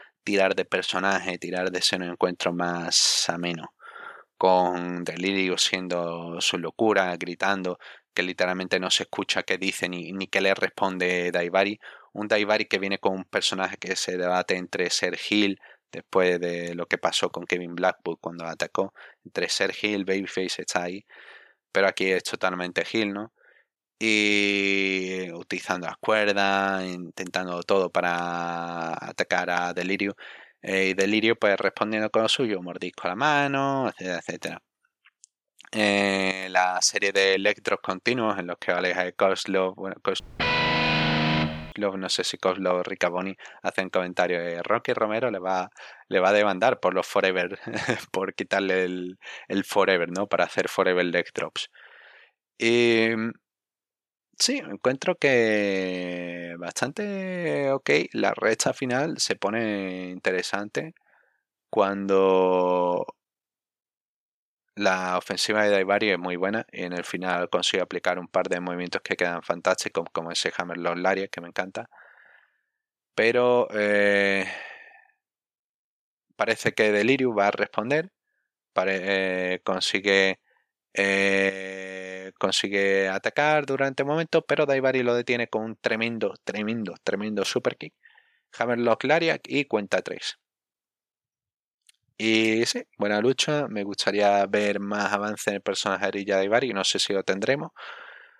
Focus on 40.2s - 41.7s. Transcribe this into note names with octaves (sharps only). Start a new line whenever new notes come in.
D#2 B4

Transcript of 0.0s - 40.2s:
tirar de personaje, tirar de ser encuentro más ameno. Con Delirio siendo su locura, gritando que literalmente no se escucha qué dice ni, ni qué le responde Daivari. Un Daivari que viene con un personaje que se debate entre ser Hill, después de lo que pasó con Kevin Blackwood cuando atacó, entre ser Hill, Babyface está ahí, pero aquí es totalmente Hill, ¿no? Y utilizando las cuerdas, intentando todo para atacar a Delirio. Eh, y Delirio pues respondiendo con lo suyo, mordisco a la mano, etcétera, etcétera. Eh, la serie de electros continuos en los que aleja de Kozlov, bueno,